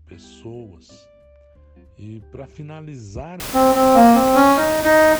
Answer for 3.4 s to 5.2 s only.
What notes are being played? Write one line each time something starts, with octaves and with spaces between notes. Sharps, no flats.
C4
C4
A#3
C4
C#4
D#4
D#4